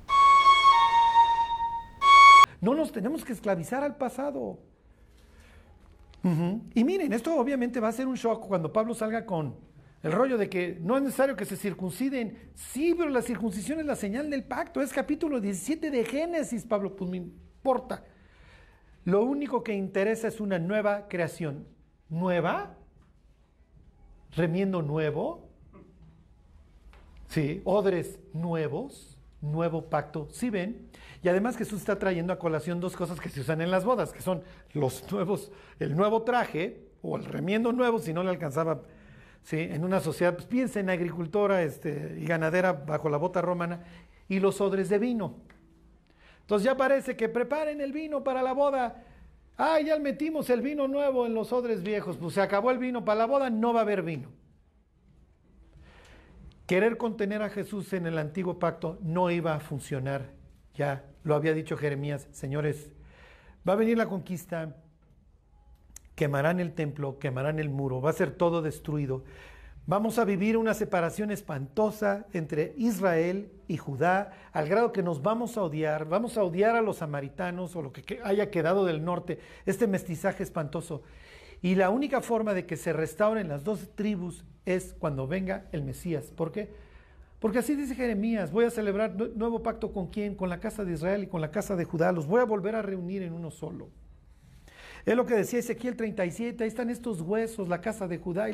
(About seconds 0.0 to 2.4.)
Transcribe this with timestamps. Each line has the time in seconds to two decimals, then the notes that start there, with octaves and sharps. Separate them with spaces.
0.10 C#6
0.43 C#6
0.75 A#5
2.04 C#6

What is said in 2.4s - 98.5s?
No nos tenemos que esclavizar al pasado. Y miren, esto obviamente va a ser un shock cuando Pablo salga con el rollo de que no es necesario que se circunciden. Sí, pero la circuncisión es la señal del pacto. Es capítulo 17 de Génesis, Pablo, pues me importa. Lo único que interesa es una nueva creación. ¿Nueva? ¿Remiendo nuevo? Sí, odres nuevos, nuevo pacto. ¿Sí ven? Y además Jesús está trayendo a colación dos cosas que se usan en las bodas, que son los nuevos, el nuevo traje o el remiendo nuevo, si no le alcanzaba, ¿sí? En una sociedad, pues piensa en agricultora este, y ganadera bajo la bota romana, y los odres de vino. Entonces ya parece que preparen el vino para la boda. Ah, ya metimos el vino nuevo en los odres viejos. Pues se acabó el vino para la boda, no va a haber vino. Querer contener a Jesús en el antiguo pacto no iba a funcionar. Ya lo había dicho Jeremías, señores, va a venir la conquista, quemarán el templo, quemarán el muro, va a ser todo destruido. Vamos a vivir una separación espantosa entre Israel y Judá, al grado que nos vamos a odiar, vamos a odiar a los samaritanos o lo que haya quedado del norte, este mestizaje espantoso. Y la única forma de que se restauren las dos tribus es cuando venga el Mesías. ¿Por qué? Porque así dice Jeremías, voy a celebrar nuevo pacto con quién, con la casa de Israel y con la casa de Judá, los voy a volver a reunir en uno solo. Es lo que decía Ezequiel 37, ahí están estos huesos, la casa de Judá y